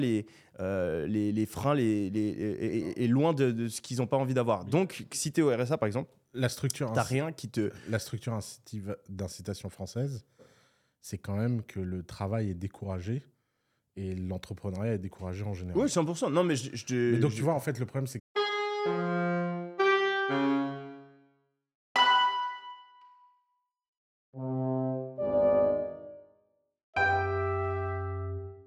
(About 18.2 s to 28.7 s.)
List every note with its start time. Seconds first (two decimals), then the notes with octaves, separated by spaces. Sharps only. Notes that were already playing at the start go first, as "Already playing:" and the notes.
18.35 G#4
18.85 F3
19.78 G4
20.29 C#3
21.96 B5 F#6
24.36 C3
25.19 G#1 E2 B2 G#3 D#4 D5
26.96 F#2 G4 E5 G5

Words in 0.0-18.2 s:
les, euh, les, les freins les, les, et, loin de, de ce qu'ils n'ont pas envie d'avoir. Donc, si tu es au RSA, par exemple, La structure, t'as rien qui te... la structure d'incitation française, c'est quand même que le travail est découragé et l'entrepreneuriat est découragé en général. Oui, 100%. Non, mais je, je te- Mais donc, je- tu vois, en fait, le problème, c'est